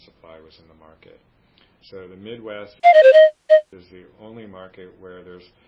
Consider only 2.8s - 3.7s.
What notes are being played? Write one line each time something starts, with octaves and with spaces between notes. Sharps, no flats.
F5
D#5
C5
D#5
D#5